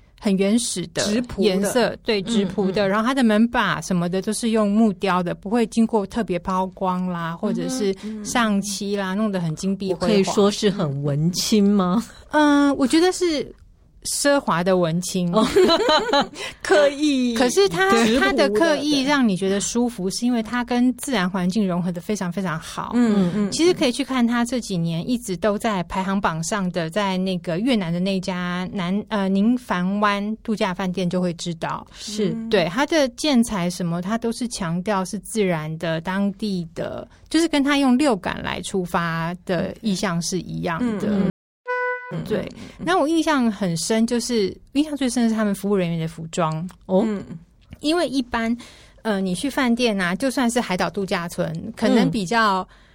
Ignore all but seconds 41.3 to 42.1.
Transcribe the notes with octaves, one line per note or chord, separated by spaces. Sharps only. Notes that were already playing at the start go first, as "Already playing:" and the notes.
B4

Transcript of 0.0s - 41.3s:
很原始的颜色，对，直朴的。然后它的门把什么的都是用木雕的，不会经过特别抛光啦，或者是上漆啦，弄得很金碧辉煌。可以说是很文青吗？嗯，我觉得是。奢华的文青，刻意，可是他他的。刻意让你觉得舒服，是因为他跟自然环境融合的非常非常好。嗯嗯，其实可以去看他这几年一直都在排行榜上的，在那个越南的那家南呃宁凡湾度假饭店就会知道，是。对他的建材什么，他都是强调是自然的、当地的，就是跟他用六感来出发的意向是一样的。